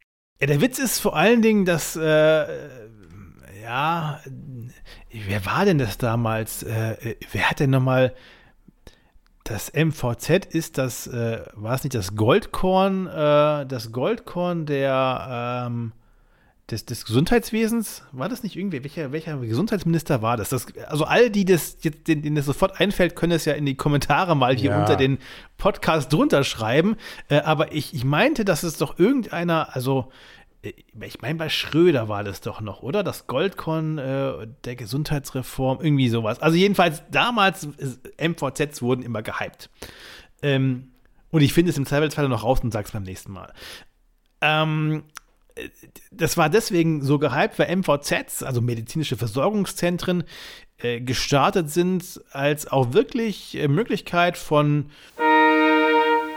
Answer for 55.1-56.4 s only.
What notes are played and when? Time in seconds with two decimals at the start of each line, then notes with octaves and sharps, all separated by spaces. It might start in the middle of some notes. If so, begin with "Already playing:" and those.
55.21 D#4 A#4 A#5